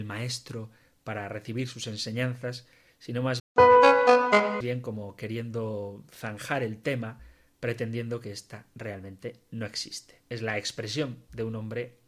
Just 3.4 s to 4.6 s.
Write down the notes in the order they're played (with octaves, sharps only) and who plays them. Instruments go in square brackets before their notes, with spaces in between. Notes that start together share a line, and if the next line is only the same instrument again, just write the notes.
[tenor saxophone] B3 [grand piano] B4
[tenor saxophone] C#4
B3
G#3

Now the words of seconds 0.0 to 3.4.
Maestro para recibir sus enseñanzas, sino más